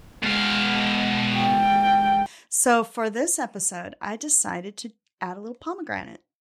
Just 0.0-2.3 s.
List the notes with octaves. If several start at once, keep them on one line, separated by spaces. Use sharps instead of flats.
B2 G#3 F5
G5